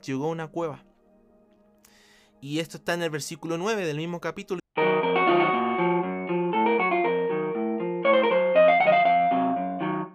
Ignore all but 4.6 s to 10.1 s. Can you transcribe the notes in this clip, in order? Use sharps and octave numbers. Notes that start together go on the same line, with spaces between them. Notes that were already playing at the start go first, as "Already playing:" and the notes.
D#3 F#3 A#4
F2 A#4
F#4
D#3 F#3 F4
F#4
A#2
F3
F#2
F3
A2 A4
A#4
F#3 F#4
F4
F2 A#4
D#3 F#3
A2
F3
A2 C#5
C5
A#4
F#3 C5
F2 D#5
F5
D#3 F#3 D#5 F#5
F5
F2 F5
C3 F#3
F#2
D#3 F#3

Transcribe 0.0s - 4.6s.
llegó a una cueva. Y esto está en el versículo 9 del mismo capítulo.